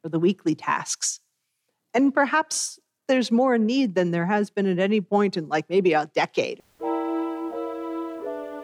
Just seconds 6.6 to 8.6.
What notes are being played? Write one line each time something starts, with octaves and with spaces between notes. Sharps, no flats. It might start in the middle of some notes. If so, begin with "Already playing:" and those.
E4 A#4 D5 G5 A#5
E4 A#4 C#5 F5
D4 G#4 B4 E5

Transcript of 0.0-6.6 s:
or the weekly tasks. And perhaps there's more need than there has been at any point in like maybe a decade